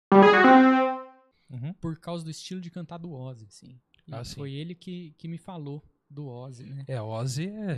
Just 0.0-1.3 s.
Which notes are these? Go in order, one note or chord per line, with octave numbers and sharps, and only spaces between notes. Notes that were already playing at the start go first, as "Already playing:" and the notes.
G3
G#4
F#4
C4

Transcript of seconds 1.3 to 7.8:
Uhum. por causa do estilo de cantar do Ozzy, assim. Ah, sim. foi ele que, que me falou do Ozzy, né? É, Ozzy é.